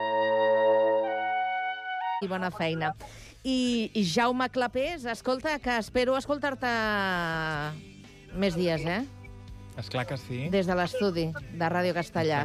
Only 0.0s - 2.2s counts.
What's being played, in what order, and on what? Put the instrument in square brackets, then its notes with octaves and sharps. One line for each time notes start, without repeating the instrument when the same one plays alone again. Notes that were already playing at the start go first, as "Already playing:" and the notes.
Already playing: [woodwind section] A2 [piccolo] A#5
[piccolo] G5
F#5
A#5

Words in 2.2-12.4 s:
I bona feina. I, i Jaume Clapés, escolta, que espero escoltar-te més dies, eh? Esclar que sí. Des de l'estudi de Ràdio Castellà.